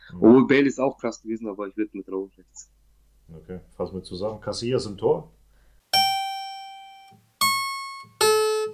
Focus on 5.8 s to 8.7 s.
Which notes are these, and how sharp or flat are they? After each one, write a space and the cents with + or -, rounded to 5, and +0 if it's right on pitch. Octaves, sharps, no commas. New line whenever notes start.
G5 -10
C#6 -25
A4 -30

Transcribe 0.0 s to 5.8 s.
Mhm. Obwohl Bale ist auch krass gewesen, aber ich würde mit Raúl rechts. Okay, fassen wir zusammen. Casillas im Tor.